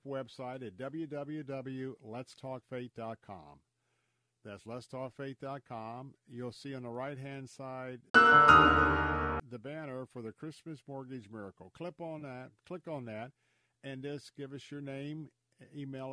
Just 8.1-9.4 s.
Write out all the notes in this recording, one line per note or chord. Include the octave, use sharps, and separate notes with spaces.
A#3 E6 F#6
D3
D#2 D#6 F6
A#3